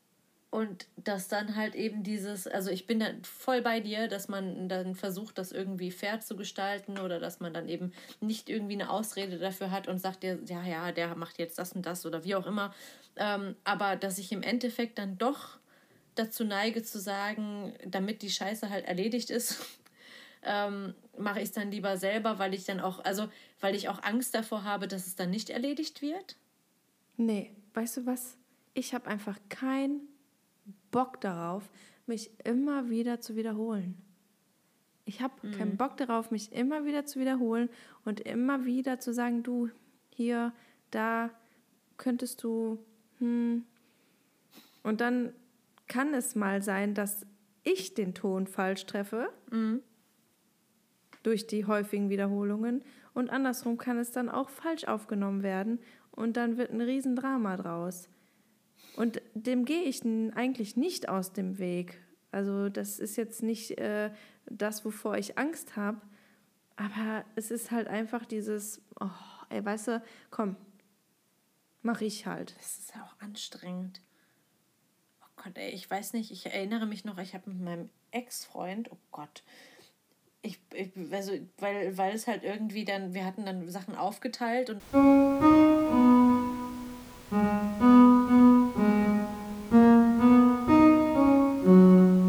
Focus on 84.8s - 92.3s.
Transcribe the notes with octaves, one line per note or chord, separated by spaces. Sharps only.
C#4
D#4
B3
G#3
B3
B3
G#3
A#3
B3
D#4
C#4
F#3